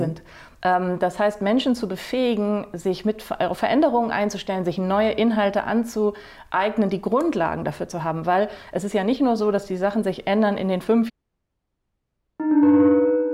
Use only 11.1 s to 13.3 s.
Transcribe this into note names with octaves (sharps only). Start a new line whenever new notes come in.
D#4
D4
B4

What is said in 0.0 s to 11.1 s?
sind. Das heißt, Menschen zu befähigen, sich mit Veränderungen einzustellen, sich neue Inhalte anzueignen, die Grundlagen dafür zu haben. Weil es ist ja nicht nur so, dass die Sachen sich ändern in den fünf